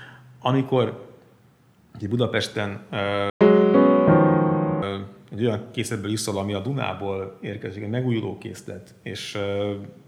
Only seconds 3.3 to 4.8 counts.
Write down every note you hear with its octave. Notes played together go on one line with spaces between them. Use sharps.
F#3 G#3
B3 C#4
D#3 F3